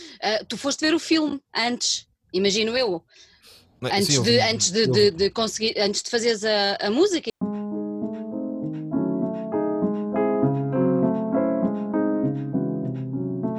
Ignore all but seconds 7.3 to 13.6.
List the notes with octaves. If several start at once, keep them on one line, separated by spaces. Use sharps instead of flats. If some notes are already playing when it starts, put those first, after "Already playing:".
G#3
D#4 G#4
A3
C4 D#4
D#3
F#3 A3 C#4 E4
A3
D#4 G#4
G#3
C4 E4 G#4
C#3
F#3 C4
A3
C#4 E4 C5
G#3
C4 D#4 G#4
C#3
E3 G#3 C#4 F#4
C3
F#3 C#4
A3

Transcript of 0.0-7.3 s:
ah, tu foste ver o filme antes, imagino eu, antes, sim, de, vi- antes de, de- de conseguir, antes de fazeres a, a música